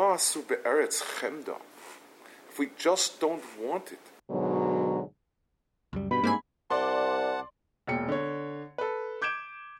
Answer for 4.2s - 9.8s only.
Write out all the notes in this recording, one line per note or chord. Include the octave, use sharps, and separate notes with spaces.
G#2 B2 D3 F#3
C#2 F#2 G3
G2 B2 B5
G#2 A#3 C4 G#5
C2 D5 F#5 A5 C6
E1 A#2 G5 C#7
D3 C#5
A4 B4
D6 G6 G#6 D7 E7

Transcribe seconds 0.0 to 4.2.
be'eretz chemda, if we just don't want it,